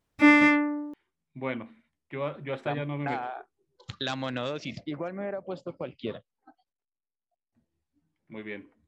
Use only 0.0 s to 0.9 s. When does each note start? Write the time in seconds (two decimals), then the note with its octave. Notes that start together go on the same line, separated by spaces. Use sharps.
0.21 D4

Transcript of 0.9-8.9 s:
Bueno, yo, yo hasta allá no me meto. La, la monodosis. Igual me hubiera puesto cualquiera. Muy bien.